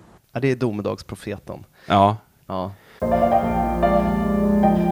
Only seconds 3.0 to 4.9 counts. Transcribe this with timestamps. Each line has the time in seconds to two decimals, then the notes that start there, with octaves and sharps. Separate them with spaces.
3.02 A#1 C5 D#5
3.11 D5 F5
3.22 A#1 D5 F5
3.31 D#5 G5
3.42 A#1
3.62 F3
3.82 G#3 D5 F5
4.03 D#2
4.23 G#3
4.43 G#3
4.63 F3 D#5 G5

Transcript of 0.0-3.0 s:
Ja, det är domedagsprofeten. ja, Ja.